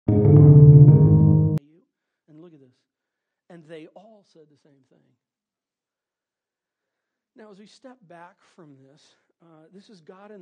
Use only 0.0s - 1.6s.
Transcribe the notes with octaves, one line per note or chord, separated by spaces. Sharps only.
G#2
F2 D3
C3
C3
F2
G#2 D#3
G#2
G#2